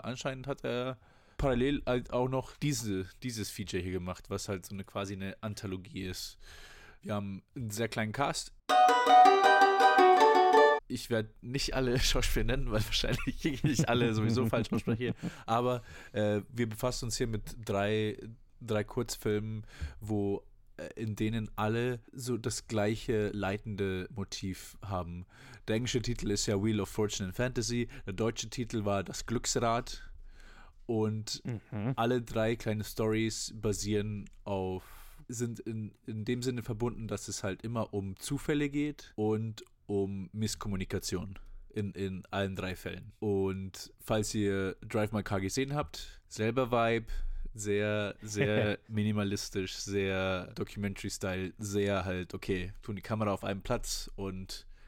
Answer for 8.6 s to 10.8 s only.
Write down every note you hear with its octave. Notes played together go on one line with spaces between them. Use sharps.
D#5 F#5
B4
D#5 F#5
G4
B4 D#5 G5
G4
B4 D#5 G5
F#4
A4 D5
F#4
A4 D5